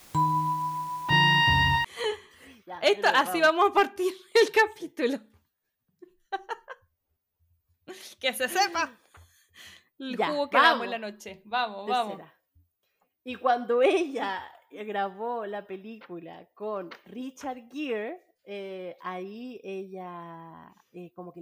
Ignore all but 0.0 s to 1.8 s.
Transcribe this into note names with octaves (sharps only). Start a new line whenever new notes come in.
D#3 B5
D3 F3 A#5
C2 F2 C#3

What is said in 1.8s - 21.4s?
Ya, Esto, así vamos a partir el capítulo. que se sepa. El Ya, jugo que damos en vamos. la noche. Vamos, vamos. Tercera. Y cuando ella grabó la película con Richard Gere, eh, ahí ella eh, como que